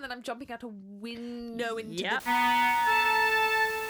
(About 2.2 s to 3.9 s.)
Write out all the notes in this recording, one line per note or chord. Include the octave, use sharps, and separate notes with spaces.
B3 A#5
A4 A5